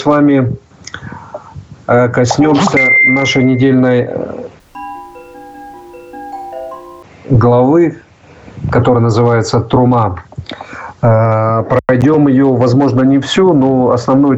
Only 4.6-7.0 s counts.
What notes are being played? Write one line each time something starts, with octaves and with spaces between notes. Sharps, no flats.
D4 B5
F4
B4
D4
D4
F4
B4
D4
F4 G5
C5 E5
F4 C6